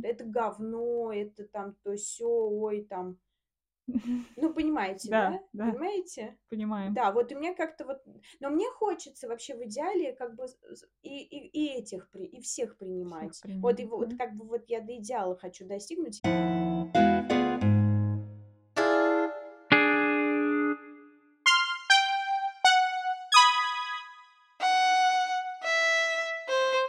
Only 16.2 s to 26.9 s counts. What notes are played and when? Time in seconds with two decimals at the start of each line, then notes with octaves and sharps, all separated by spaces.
16.24 D#2 F3 E4 F#5
16.95 E2 G#3 B3 E4 F#4 F5
17.30 D2 B3 F4 G#4 D5 F#5
17.61 G#2
18.76 D4 E4 F4 G#4
19.72 D4 G#4
21.46 C6 F6
21.90 G5
22.64 F#5
23.32 B5 D#6 G#6
24.61 F#5
25.63 E5
26.48 C5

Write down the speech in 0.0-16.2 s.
Это говно, это там то-сё, ой, там. Ну, понимаете, Да, да? да, Понимаете? понимаем. Да, вот у меня как-то вот но мне хочется вообще в идеале как бы и и и этих и всех Всех принимать. Вот, и вот да? как бы вот я до идеала хочу достигнуть,